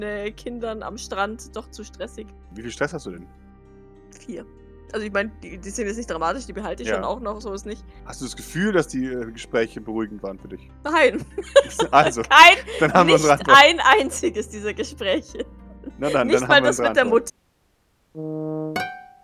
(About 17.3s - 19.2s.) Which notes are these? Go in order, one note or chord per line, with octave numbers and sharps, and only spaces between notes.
D#3
F#5 G5